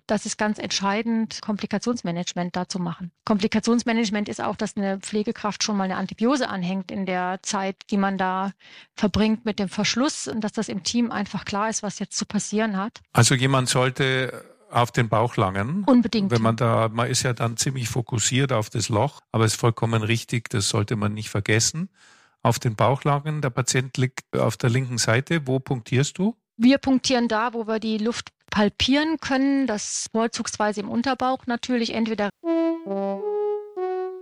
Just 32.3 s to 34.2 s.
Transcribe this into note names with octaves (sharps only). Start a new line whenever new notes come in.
E4
G3
G#4
F#4